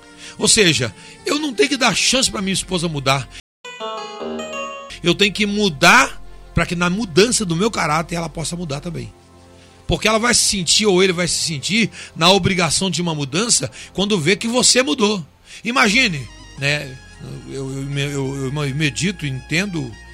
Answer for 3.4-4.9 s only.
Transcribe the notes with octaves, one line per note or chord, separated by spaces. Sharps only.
B4
A3
G#4
D#2
D#5
C#5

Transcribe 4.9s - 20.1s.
Eu tenho que mudar para que na mudança do meu caráter ela possa mudar também. Porque ela vai se sentir, ou ele vai se sentir, na obrigação de uma mudança quando vê que você mudou. Imagine, né? Eu, eu, eu, eu medito, entendo,